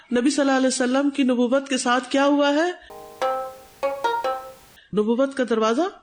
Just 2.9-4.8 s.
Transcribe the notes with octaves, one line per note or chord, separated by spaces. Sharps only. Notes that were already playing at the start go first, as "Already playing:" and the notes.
Already playing: D#3 G#3
C4
C#4
A#4
C4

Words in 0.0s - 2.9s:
نبی صلی اللہ علیہ وسلم کی نبوت کے ساتھ کیا ہوا ہے؟